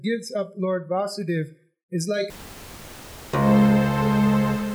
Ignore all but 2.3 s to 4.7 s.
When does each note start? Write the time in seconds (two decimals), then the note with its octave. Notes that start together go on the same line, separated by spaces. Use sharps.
3.33 C#2 G#3 A4 C5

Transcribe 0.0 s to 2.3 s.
gives up Lord Vasudev is like